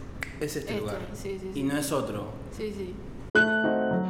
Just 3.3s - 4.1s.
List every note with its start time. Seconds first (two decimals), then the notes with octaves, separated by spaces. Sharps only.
3.35 A3 F#6
3.64 C4 D#4 F#4
3.91 F#3